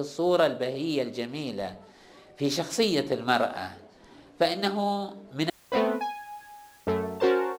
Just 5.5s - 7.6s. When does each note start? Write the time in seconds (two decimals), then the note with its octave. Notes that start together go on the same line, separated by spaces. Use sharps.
5.72 A3 B3 C4 B4
6.01 G#5
6.87 F#2 A3
7.20 C#4 F#4 A#4 C5 A5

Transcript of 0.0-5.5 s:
الصورة البهية الجميلة في شخصية المرأة. فإنه من